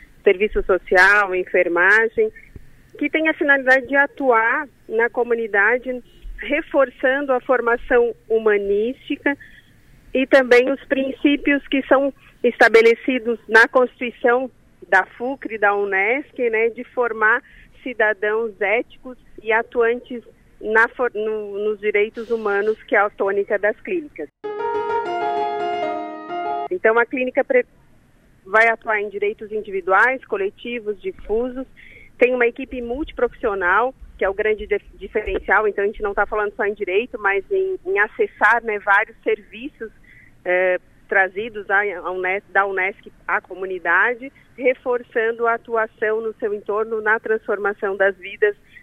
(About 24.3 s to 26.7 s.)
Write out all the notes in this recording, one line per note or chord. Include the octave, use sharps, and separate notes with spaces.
G#4
A#4
G#4
A#4
F4 F5
G#4 G#5
G#4 G#5
F4 F5
F5
D#4 D#5
F4 F5
G#4 G#5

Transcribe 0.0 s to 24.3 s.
Serviço Social, Enfermagem, que tem a finalidade de atuar na comunidade reforçando a formação humanística e também os princípios que são estabelecidos na Constituição da FUCRE, da UNESCO, né, de formar cidadãos éticos e atuantes na, no, nos direitos humanos, que é a tônica das clínicas.